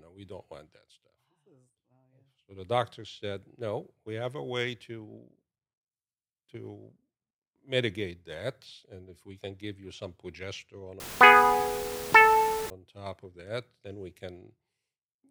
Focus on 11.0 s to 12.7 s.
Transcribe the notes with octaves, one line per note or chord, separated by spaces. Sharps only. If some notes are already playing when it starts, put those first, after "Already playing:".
B3 G#4
A4